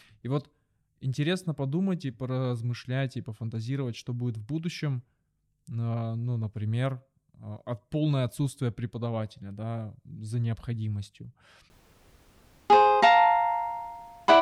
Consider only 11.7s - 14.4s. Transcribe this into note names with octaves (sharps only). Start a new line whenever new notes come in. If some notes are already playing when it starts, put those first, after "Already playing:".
G#4 C5
F5 A5 A#5
E4 D5 F#5 B5